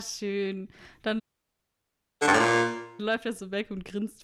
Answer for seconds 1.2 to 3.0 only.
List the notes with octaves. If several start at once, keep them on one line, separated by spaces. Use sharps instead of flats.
D3
G2
A2
A#2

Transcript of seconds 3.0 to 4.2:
läuft er so weg und grinst